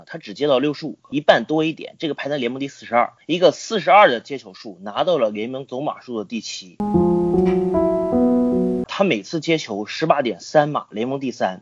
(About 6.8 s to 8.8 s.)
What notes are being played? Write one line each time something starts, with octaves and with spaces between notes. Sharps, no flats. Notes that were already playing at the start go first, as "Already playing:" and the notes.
Already playing: G#3
F3
F#3
E4
B3
F#3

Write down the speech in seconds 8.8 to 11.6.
他每次接球十八点三码，联盟第三。